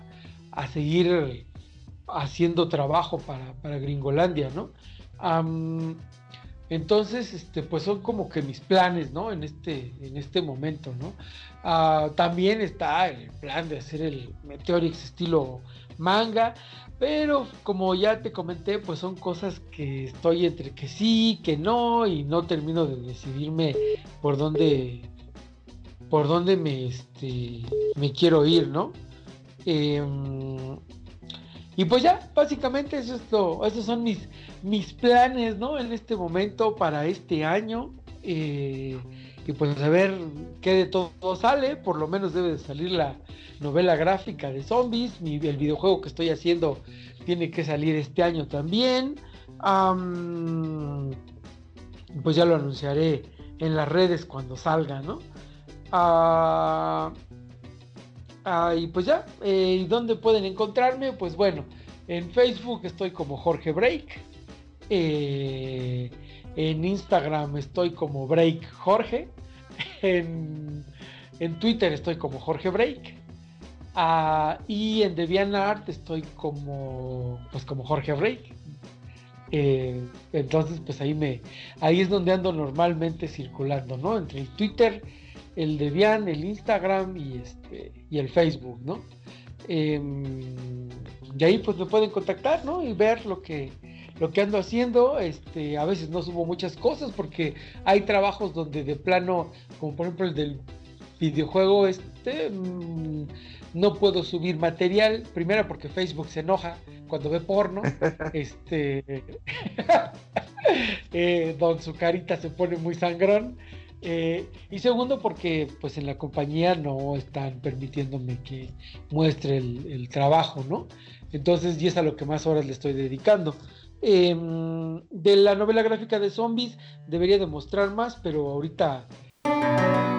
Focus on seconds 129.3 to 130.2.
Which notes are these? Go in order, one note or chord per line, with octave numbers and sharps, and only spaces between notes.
D4
B2
F#3
B3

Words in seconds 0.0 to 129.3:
a, seguir haciendo trabajo para, para Gringolandia, ¿no? Entonces, este, pues son como que mis planes, ¿no? En este, en este momento, ¿no? Ah, también está el plan de hacer el Meteorix estilo manga, pero como ya te comenté, pues son cosas que estoy entre que sí, que no, y no termino de decidirme por dónde, por dónde me, este, me quiero ir, ¿no? Em, y pues ya, básicamente eso es lo, esos son mis, mis planes, ¿no? En este momento para este año. Eh, y pues a ver qué de todo, sale. Por lo menos debe de salir la novela gráfica de zombies. el videojuego que estoy haciendo tiene que salir este año también. pues ya lo anunciaré en las redes cuando salga, ¿no? Ah, Ah, y pues ya, eh, ¿dónde pueden encontrarme? Pues bueno, en Facebook estoy como Jorge Break. Eh, en Instagram estoy como Break Jorge. En, Twitter estoy como Jorge Break. Ah, y en DeviantArt estoy como pues como Jorge Break. Eh, entonces pues ahí me ahí es donde ando normalmente circulando, ¿no? Entre el Twitter el Debian, el Instagram y este y el Facebook, ¿no? Em, y ahí pues me pueden contactar, ¿no? Y ver lo que lo que ando haciendo. Este, a veces no subo muchas cosas porque hay trabajos donde de plano, como por ejemplo el del videojuego, este, mm, no puedo subir material. Primero porque Facebook se enoja cuando ve porno. este, eh, don su carita se pone muy sangrón. Eh, y segundo, porque pues en la compañía no están permitiéndome que muestre el, trabajo, ¿no? Entonces, y es a lo que más horas le estoy dedicando. Em, de la novela gráfica de zombies debería de mostrar más, pero ahorita,